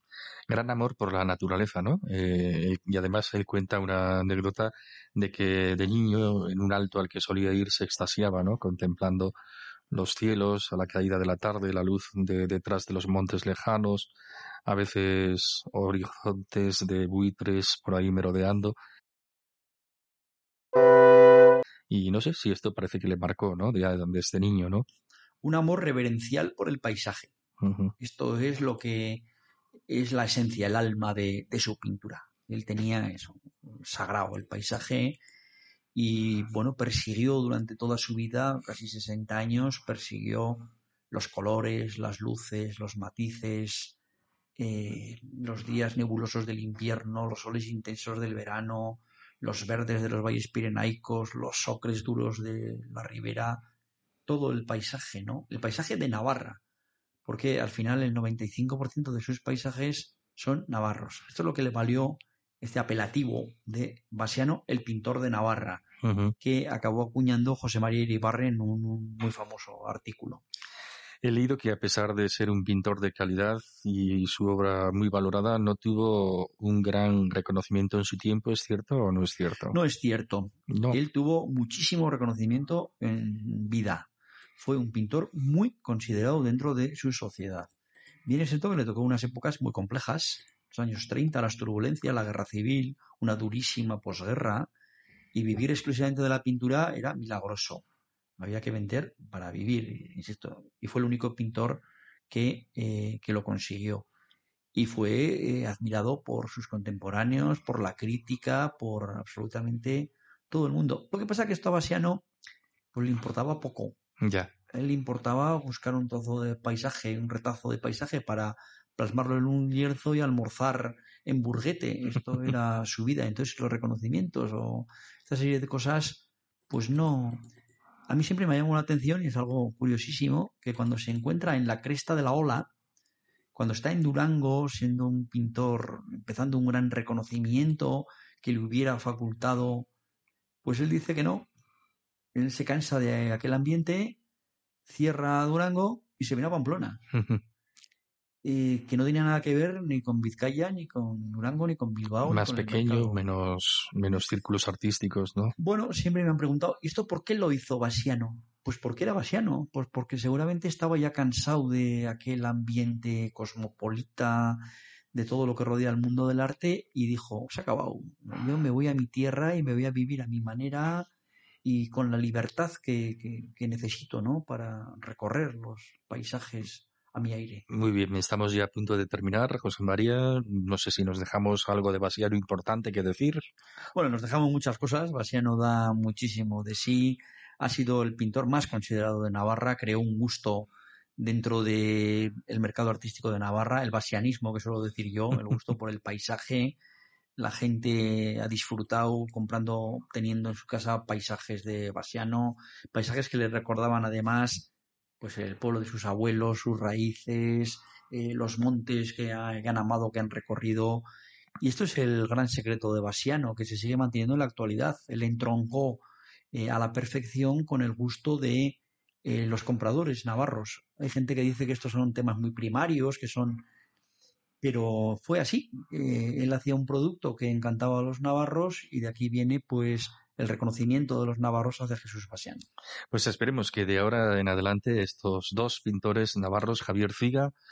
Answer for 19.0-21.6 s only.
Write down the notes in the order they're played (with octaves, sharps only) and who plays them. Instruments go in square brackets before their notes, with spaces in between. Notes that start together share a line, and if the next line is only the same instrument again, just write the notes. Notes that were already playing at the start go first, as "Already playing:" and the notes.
[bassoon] C3 [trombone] B4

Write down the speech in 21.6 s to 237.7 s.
y no sé si esto parece que le marcó, ¿no? De, este niño, ¿no? Un amor reverencial por el paisaje. Esto es lo que es la esencia, el alma de, de su pintura. Él tenía eso, sagrado, el paisaje, y bueno, persiguió durante toda su vida, casi 60 años, persiguió los colores, las luces, los matices, eh, los días nebulosos del invierno, los soles intensos del verano, los verdes de los valles pirenaicos, los ocres duros de la ribera, todo el paisaje, ¿no? El paisaje de Navarra, porque al final el 95% de sus paisajes son navarros. Esto es lo que le valió este apelativo de Basiano, el pintor de Navarra, que acabó acuñando José María Iribarre en un muy famoso artículo. He leído que a pesar de ser un pintor de calidad y su obra muy valorada, no tuvo un gran reconocimiento en su tiempo, ¿es cierto o no es cierto? No es cierto. Él tuvo muchísimo reconocimiento en vida. Fue un pintor muy considerado dentro de su sociedad. Bien es cierto que le tocó unas épocas muy complejas, los años 30, las turbulencias, la guerra civil, una durísima posguerra, y vivir exclusivamente de la pintura era milagroso había que vender para vivir, insisto, y fue el único pintor que, eh, que lo consiguió. Y fue eh, admirado por sus contemporáneos, por la crítica, por absolutamente todo el mundo. Lo que pasa es que esto a Basiano pues le importaba poco. Ya. él le importaba buscar un trozo de paisaje, un retazo de paisaje para plasmarlo en un lienzo y almorzar en burguete. Esto era su vida. Entonces los reconocimientos o esta serie de cosas, pues no, a mí siempre me ha llamado la atención y es algo curiosísimo que cuando se encuentra en la cresta de la ola, cuando está en Durango siendo un pintor, empezando un gran reconocimiento que le hubiera facultado, pues él dice que no. Él se cansa de aquel ambiente, cierra Durango y se viene a Pamplona. que no tenía nada que ver ni con Vizcaya, ni con Durango, ni con Bilbao. Más pequeño, menos, menos círculos artísticos, ¿no? Bueno, siempre me han preguntado, ¿y esto por qué lo hizo Basiano? Pues porque era Basiano, pues porque seguramente estaba ya cansado de aquel ambiente cosmopolita, de todo lo que rodea el mundo del arte, y dijo, se ha acabado, yo me voy a mi tierra y me voy a vivir a mi manera y con la libertad que, que necesito, ¿no? Para recorrer los paisajes a mi aire. Muy bien, estamos ya a punto de terminar. José María, no sé si nos dejamos algo de Basiano importante que decir. Bueno, nos dejamos muchas cosas. Basiano da muchísimo de sí. Ha sido el pintor más considerado de Navarra. Creó un gusto dentro del el mercado artístico de Navarra, el basianismo, que suelo decir yo, el gusto por el paisaje. La gente ha disfrutado comprando, teniendo en su casa paisajes de Basiano, paisajes que le recordaban además pues el pueblo de sus abuelos, sus raíces, eh, los montes que, han amado, que han recorrido. Y esto es el gran secreto de Basiano, que se sigue manteniendo en la actualidad. Él entroncó eh, a la perfección con el gusto de eh, los compradores navarros. Hay gente que dice que estos son temas muy primarios, que son... Pero fue así. él hacía un producto que encantaba a los navarros y de aquí viene pues el reconocimiento de los navarros hacia Jesús. Pues esperemos que de ahora en adelante estos dos pintores navarros, Javier Figa,